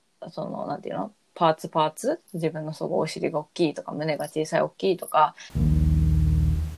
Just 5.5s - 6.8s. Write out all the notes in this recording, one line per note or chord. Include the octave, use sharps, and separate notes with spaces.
D#1 A#1 D#2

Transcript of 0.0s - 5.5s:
あ、その、なんていうのパーツパーツ自分のそごお尻が大きいとか、胸が小さい大きいとか、